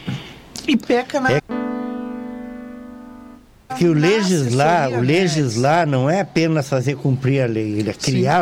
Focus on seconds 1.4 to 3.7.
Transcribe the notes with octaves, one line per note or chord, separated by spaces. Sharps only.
A3 B3 D4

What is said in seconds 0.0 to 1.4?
e, e peca na. É